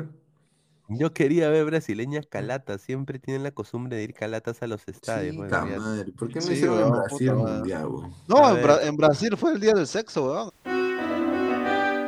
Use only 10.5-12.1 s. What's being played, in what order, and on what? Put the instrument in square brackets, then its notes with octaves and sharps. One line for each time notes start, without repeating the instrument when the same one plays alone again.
[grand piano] C4 [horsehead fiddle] F#4
[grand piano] B3 D4 [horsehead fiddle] E4
[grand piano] B3 D4
C4
D4
[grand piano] C4 [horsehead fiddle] F#4
[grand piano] B3 D4
[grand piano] B3 D4 [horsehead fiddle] G4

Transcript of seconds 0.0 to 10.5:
Yo quería ver brasileñas calatas, siempre tienen la costumbre de ir calatas a los estadios. bueno, Puta ya- madre, ¿por qué no Sí, hicieron en weón, Brasil puta mundial, weón? No, en, Bra- en Brasil fue el día del sexo, weón.